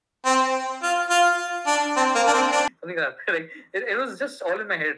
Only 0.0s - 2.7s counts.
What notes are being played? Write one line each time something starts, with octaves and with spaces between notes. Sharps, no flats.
C4
F4
F4
D4
C4
A#3
D4
C4
D4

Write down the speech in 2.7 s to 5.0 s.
Something like that. Like it, it was just all in my head.